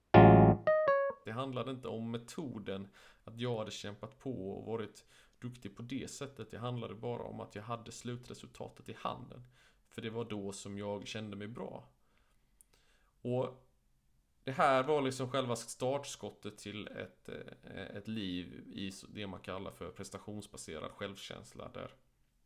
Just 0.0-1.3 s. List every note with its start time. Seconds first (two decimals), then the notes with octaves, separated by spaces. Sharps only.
0.14 A1 F#3 G#3 F4
0.67 D#5
0.88 C#5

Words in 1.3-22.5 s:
Det handlade inte om metoden, att jag hade kämpat på och varit duktig på det sättet. Det handlade bara om att jag hade slutresultatet i handen. För det var då som jag kände mig bra. Och det här var liksom själva startskottet till ett, eh, ett liv i det man kallar för prestationsbaserad självkänsla. Där